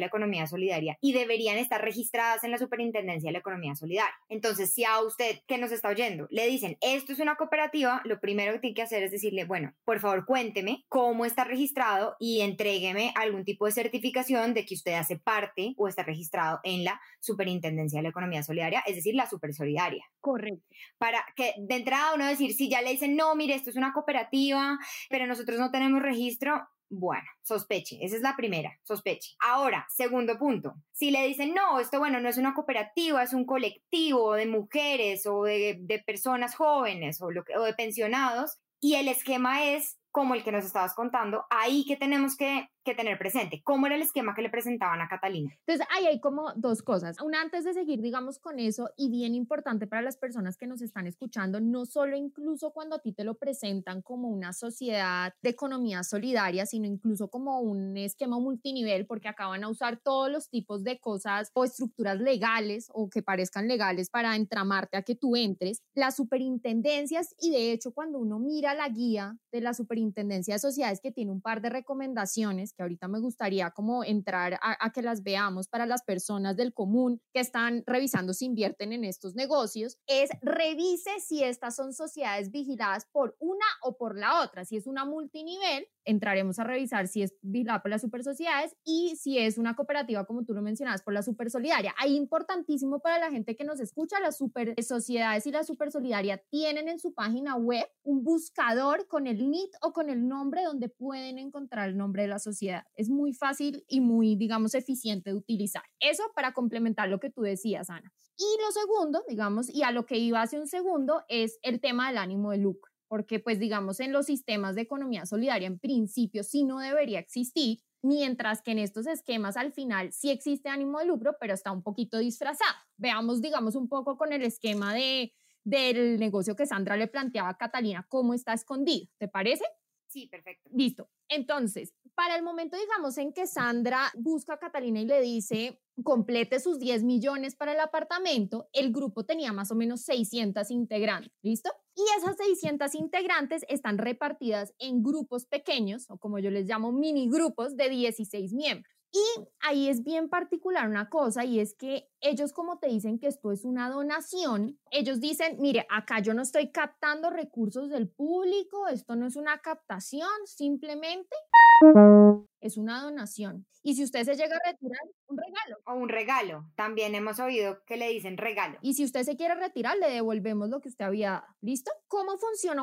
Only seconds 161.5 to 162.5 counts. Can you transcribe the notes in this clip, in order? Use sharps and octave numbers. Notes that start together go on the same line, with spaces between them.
A#5
D#4
G#3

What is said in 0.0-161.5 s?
de la Economía Solidaria y deberían estar registradas en la Superintendencia de la Economía Solidaria. Entonces, si a usted que nos está oyendo le dicen, esto es una cooperativa, lo primero que tiene que hacer es decirle, bueno, por favor cuénteme cómo está registrado y entrégueme algún tipo de certificación de que usted hace parte o está registrado en la Superintendencia de la Economía Solidaria, es decir, la Super Solidaria. Correcto. Para que de entrada uno decir, si ya le dicen, no, mire, esto es una cooperativa, pero nosotros no tenemos registro, bueno, sospeche, esa es la primera, sospeche. Ahora, segundo punto, si le dicen, no, esto bueno, no es una cooperativa, es un colectivo de mujeres o de, de personas jóvenes o, lo o de pensionados, y el esquema es como el que nos estabas contando, ahí que tenemos que que tener presente. ¿Cómo era el esquema que le presentaban a Catalina? Entonces, ahí hay como dos cosas. Una, antes de seguir, digamos, con eso, y bien importante para las personas que nos están escuchando, no solo incluso cuando a ti te lo presentan como una sociedad de economía solidaria, sino incluso como un esquema multinivel, porque acaban a usar todos los tipos de cosas o estructuras legales o que parezcan legales para entramarte a que tú entres. Las superintendencias, y de hecho, cuando uno mira la guía de la superintendencia de sociedades que tiene un par de recomendaciones, que ahorita me gustaría como entrar a, que las veamos para las personas del común que están revisando si invierten en estos negocios, es revise si estas son sociedades vigiladas por una o por la otra. Si es una multinivel, entraremos a revisar si es vigilada por las super sociedades y si es una cooperativa, como tú lo mencionabas, por la super solidaria. Ahí importantísimo para la gente que nos escucha, las super sociedades y la super solidaria tienen en su página web un buscador con el NIT o con el nombre donde pueden encontrar el nombre de la sociedad. Es muy fácil y muy, digamos, eficiente de utilizar. Eso para complementar lo que tú decías, Ana. Y lo segundo, digamos, y a lo que iba hace un segundo, es el tema del ánimo de lucro porque pues digamos en los sistemas de economía solidaria en principio sí no debería existir, mientras que en estos esquemas al final sí existe ánimo de lucro, pero está un poquito disfrazado. Veamos digamos un poco con el esquema de, del negocio que Sandra le planteaba a Catalina, cómo está escondido, ¿te parece? Sí, perfecto. Listo. Entonces, para el momento, digamos, en que Sandra busca a Catalina y le dice, complete sus 10 millones para el apartamento, el grupo tenía más o menos 600 integrantes, ¿listo? Y esas 600 integrantes están repartidas en grupos pequeños, o como yo les llamo, mini grupos de 16 miembros. Y ahí es bien particular una cosa y es que ellos como te dicen que esto es una donación, ellos dicen, mire, acá yo no estoy captando recursos del público, esto no es una captación, simplemente